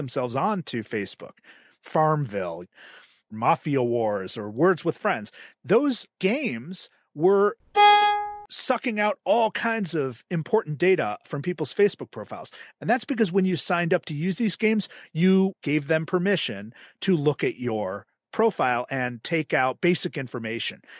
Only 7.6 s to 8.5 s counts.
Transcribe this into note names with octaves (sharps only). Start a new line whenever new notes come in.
G#4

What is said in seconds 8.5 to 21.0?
sucking out all kinds of important data from people's Facebook profiles. And that's because when you signed up to use these games, you gave them permission to look at your profile and take out basic information.